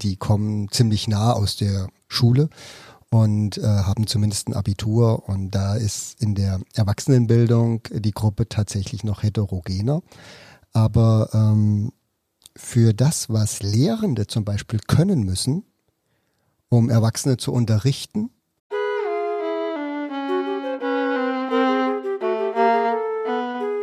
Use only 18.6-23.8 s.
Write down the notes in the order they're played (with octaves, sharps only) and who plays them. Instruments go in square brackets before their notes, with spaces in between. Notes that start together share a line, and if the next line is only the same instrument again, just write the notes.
[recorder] G#4 [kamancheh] B4
[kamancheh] F4
E4
D4
C#4
[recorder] F#4
G4
C5
[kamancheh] C#4 [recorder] B4
[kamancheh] C4
[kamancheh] C4 [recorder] A#4
[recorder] G#4
G#4
G4
[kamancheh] A3 [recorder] F#4
[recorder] G4
[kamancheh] A#3 [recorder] G4
[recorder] G#4
A4
[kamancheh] B3
[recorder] G#4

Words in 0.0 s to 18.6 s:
die kommen ziemlich nah aus der Schule und äh, haben zumindest ein Abitur. Und da ist in der Erwachsenenbildung die Gruppe tatsächlich noch heterogener. Aber ähm, für das, was Lehrende zum Beispiel können müssen, um Erwachsene zu unterrichten,